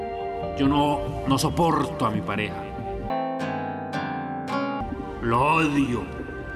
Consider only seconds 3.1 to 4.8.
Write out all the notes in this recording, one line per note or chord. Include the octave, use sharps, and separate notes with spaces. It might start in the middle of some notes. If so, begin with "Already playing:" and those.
Already playing: E3 A3 C4 D#4
G2 D#3 G#3 B3 E4
F2 D3 G3
B2 G#3 C#4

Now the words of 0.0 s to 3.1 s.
yo no, no soporto a mi pareja,